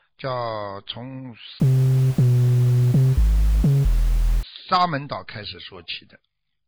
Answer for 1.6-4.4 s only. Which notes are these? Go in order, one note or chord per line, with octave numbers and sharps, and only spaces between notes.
C3
B2
C3
G#1
C#3
E1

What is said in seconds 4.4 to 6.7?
沙门岛开始说起的